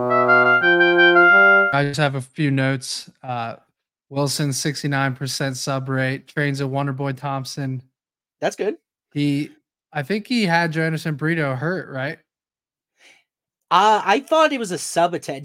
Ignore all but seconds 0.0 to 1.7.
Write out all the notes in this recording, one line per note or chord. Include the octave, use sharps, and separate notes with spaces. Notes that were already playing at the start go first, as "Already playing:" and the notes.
Already playing: B2
E5
F5
F5
F3 G5
G5
G5
F5
G3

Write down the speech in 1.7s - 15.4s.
I just have a few notes. Uh, Wilson, 69% sub rate, trains at Wonderboy Thompson. That's good. He, I think he had Joanderson Brito hurt, right? Uh, I thought it was a sub attempt.